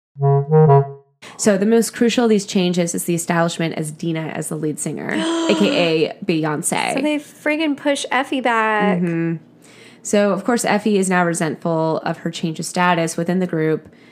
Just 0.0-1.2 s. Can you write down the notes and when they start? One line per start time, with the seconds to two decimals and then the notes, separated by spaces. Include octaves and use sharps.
0.18 C#3
0.49 D#3
0.67 C#3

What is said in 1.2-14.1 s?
So the most crucial of these changes is the establishment as Dina as the lead singer, aka Beyonce. So they friggin' push Effie back. Mm-hmm. So, of course, Effie is now resentful of her change of status within the group,